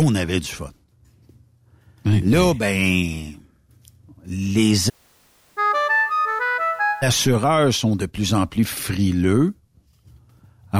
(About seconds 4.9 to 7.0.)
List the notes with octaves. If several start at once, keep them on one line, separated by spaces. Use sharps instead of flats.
G#4
D5
A5
D#6
A4
B4
E5
G#5